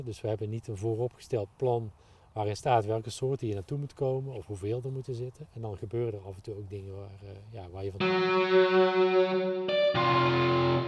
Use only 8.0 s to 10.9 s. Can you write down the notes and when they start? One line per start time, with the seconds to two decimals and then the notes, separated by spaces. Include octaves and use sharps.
8.01 F#3
9.69 D5
9.95 C3 F4